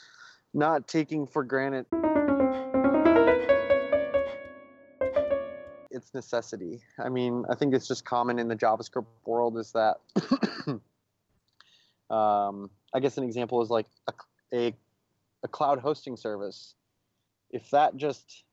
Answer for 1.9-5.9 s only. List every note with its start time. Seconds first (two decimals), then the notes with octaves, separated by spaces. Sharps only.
1.92 E4
2.03 D#4
2.15 D4
2.28 C#4
2.40 C4
2.74 C4
2.84 C#4
2.94 D#4
3.05 E4
3.16 A#4
3.27 B4
3.49 C#5
3.70 C#5
3.92 D5
4.14 C#5
5.01 C5
5.16 D5
5.31 C#5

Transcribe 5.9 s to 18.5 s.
its necessity. I mean i think it's just common in the javascript world is that um, i guess an example is like a, a, a cloud hosting service. If that just